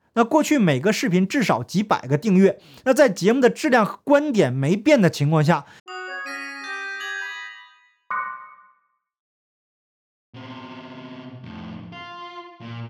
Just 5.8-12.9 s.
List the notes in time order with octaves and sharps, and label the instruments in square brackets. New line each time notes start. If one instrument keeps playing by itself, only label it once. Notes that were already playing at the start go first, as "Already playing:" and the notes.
[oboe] F#4 [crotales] D#6
[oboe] C#5
[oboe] C#4 [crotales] A#6 B6 D#7
[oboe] G4 [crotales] G6 A#6
[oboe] G4 [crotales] D#6 G#6 F#7
[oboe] B5
[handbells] C6 D6 D#6 F#6 A#6 C#7
[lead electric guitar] B2 C4
F2 A2
F4
A#2